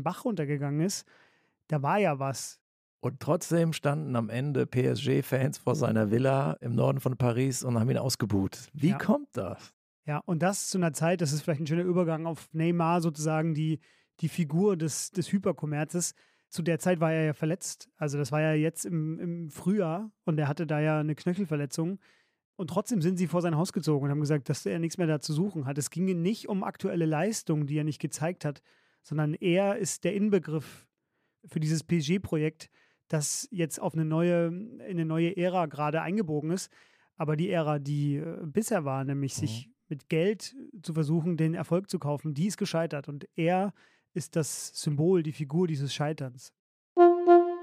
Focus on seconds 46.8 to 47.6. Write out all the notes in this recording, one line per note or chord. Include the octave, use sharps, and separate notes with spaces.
F4
F4